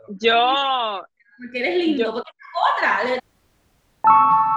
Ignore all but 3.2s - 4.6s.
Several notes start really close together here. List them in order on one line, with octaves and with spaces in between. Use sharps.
A5 E6 C#6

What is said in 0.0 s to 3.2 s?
yo, porque eres lindo, yo- porque otra,